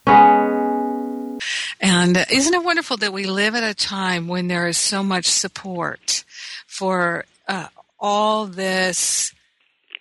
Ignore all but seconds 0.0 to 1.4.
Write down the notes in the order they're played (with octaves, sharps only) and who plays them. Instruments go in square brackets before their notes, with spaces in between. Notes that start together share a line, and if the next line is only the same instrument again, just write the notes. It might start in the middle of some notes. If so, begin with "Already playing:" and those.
[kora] G#3 B3 C#4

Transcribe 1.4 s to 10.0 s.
And isn't it wonderful that we live at a time when there is so much support for uh, all this